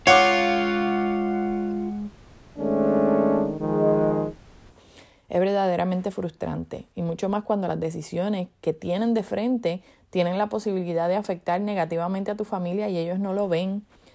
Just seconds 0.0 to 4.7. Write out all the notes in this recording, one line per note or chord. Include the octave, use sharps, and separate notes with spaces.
G#3 F4 C#5 F5 F#5 D6
D#3 G#3 A3 C#4 D4
D#3 F3 G#3